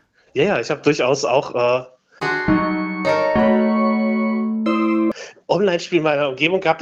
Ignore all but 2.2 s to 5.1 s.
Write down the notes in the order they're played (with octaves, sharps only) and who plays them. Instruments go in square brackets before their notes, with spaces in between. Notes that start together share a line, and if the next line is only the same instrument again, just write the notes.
[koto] D4 F#4 G#4 [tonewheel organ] C6
[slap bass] F#3 G3 [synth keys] D#4 [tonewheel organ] C#6
[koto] D#4 A4 A#4 [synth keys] C#5
[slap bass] A3 [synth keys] F#4 C#5 B5
[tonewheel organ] E4 C5 D5 [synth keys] C6 D#6 E6